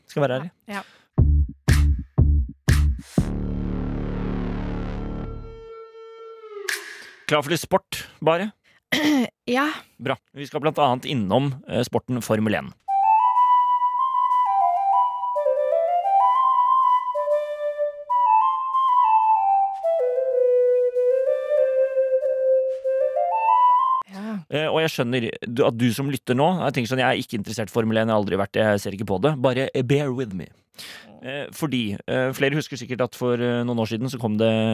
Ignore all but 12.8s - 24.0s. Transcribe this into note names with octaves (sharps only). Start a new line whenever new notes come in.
G5
A5
B5
B5
C6
B5
B5
G5
F5
G5
B5
D5
C5
D5
E5
F5
G5
B5
C6
B5
C6
B5
D5
D5
B5
A5
C6
C6
B5
A5
A5
G5
E5
B4
C5
B4
B4
C5
D5
C5
D5
C5
C5
D5
F5
A5
B5
C6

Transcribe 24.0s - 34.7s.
ja. Eh, og jeg skjønner at du som lytter nå Jeg tenker sånn, jeg er ikke interessert i Formel 1, jeg har aldri vært det, jeg ser ikke på det. Bare eh, bear with me. Fordi flere husker sikkert at for noen år siden så kom det